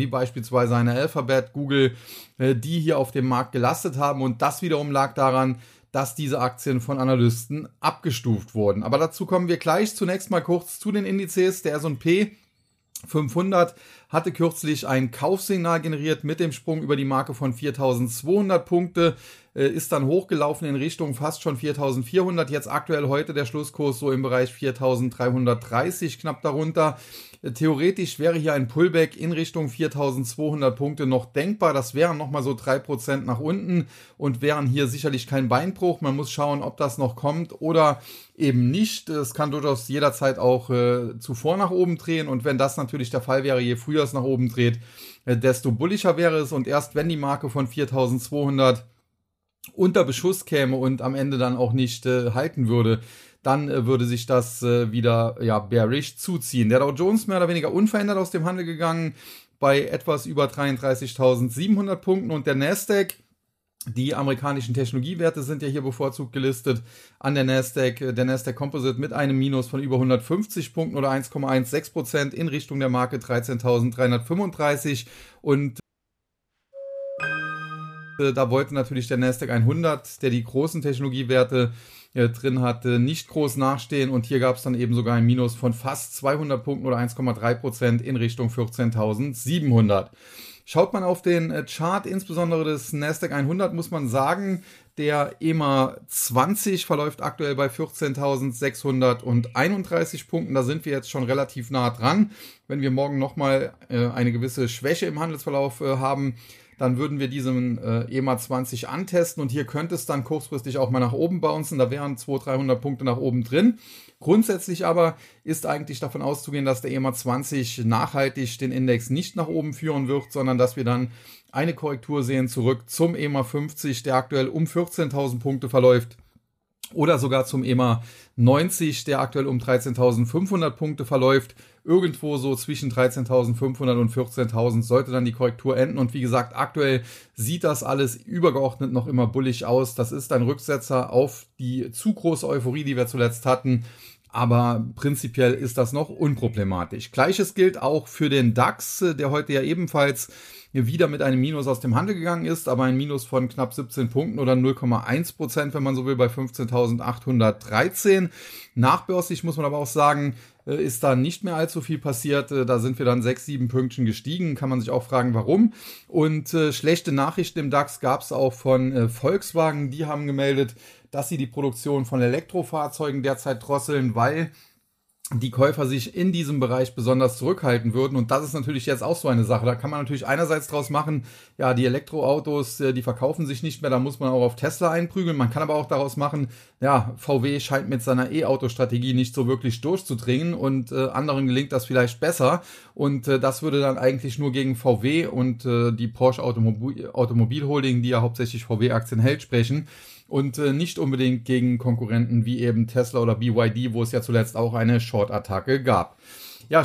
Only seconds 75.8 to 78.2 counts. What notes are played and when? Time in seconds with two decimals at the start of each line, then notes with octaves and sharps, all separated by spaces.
76.73 C#5
77.20 D#3 D#6 G6 D#7